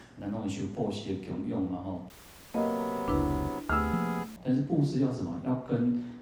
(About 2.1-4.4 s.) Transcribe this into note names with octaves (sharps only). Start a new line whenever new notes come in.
C3 F#3 A#3 B3 D#5
F1 C#2 D4 E4 B4
D2 C3 A3 B3 G#4 E6 F6
F3 A#3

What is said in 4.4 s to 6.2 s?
但是布施要什么？要跟